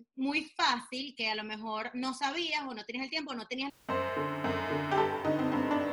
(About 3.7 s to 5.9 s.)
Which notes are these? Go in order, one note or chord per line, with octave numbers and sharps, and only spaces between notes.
F#2 C5
D3
F#2
D3
G4
G2 A4
D3 D#4
C4
G2 C4
D4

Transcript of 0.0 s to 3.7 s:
muy fácil, que a lo mejor no sabías o no tenías el tiempo, no tenías